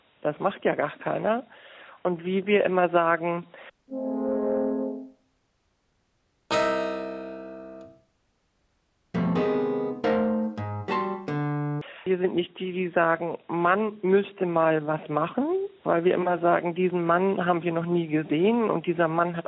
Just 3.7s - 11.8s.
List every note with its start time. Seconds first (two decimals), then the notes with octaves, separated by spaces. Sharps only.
3.91 G#3 A3 C4
6.51 C2 D#4 D#5 E5
9.14 F2 B2 G3 A3
9.35 C3 D#3 G#3 B3
10.04 A3 D#4 A#4 C5 F5 F#5
10.57 G#2
10.88 G3 F#4 A5 C6
11.28 D3